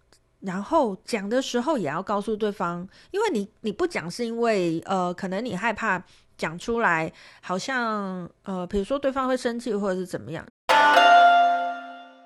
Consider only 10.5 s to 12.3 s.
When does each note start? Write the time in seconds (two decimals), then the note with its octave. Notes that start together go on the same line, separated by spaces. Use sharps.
10.69 C3 G3 G#3 D4
10.94 C4 F5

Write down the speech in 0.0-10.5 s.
然后讲的时候也要告诉对方，因为你你不讲是因为呃，可能你害怕讲出来，好像呃，比如说对方会生气或者是怎么样。